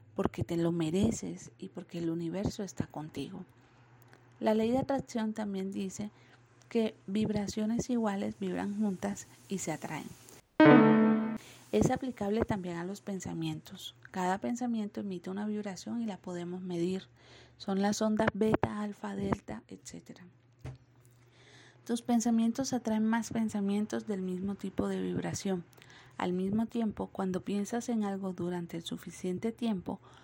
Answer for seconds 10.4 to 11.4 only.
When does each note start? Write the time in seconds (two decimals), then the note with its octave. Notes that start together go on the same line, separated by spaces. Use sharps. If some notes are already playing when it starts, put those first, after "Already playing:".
10.60 D#4
10.65 D3
10.71 B3
10.76 A3